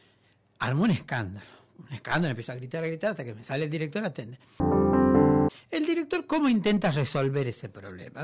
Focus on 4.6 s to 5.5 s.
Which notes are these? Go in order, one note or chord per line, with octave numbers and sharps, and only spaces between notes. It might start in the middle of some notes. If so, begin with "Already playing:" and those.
Already playing: F2 D3 G3 C4
G3
C4
D3